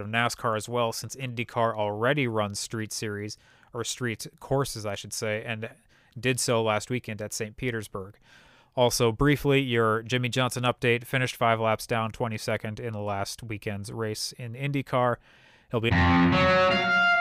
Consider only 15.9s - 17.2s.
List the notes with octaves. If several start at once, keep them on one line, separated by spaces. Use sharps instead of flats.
F2
F#3
F5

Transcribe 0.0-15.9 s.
of NASCAR as well, since IndyCar already runs street series or street courses, I should say, and did so last weekend at St. Petersburg. Also, briefly, your Jimmie Johnson update finished five laps down, 22nd in the last weekend's race in IndyCar. It'll be